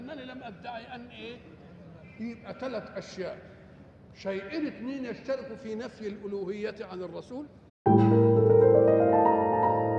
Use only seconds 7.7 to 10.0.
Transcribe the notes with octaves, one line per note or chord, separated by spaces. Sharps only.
A2 G3 G5
A#4
A4
A#4
C5
D5
D#5
F5
A5
A#5
A5
A#5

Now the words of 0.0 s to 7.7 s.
لم أدعي أن إيه؟ يبقى ثلاث أشياء. شيئين اثنين يشتركوا في نفي الألوهية عن الرسول